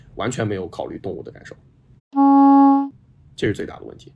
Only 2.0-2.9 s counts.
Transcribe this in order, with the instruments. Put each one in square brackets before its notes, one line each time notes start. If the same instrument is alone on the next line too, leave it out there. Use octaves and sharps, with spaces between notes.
[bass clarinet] C#4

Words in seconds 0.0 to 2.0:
完全没有考虑动物的感受，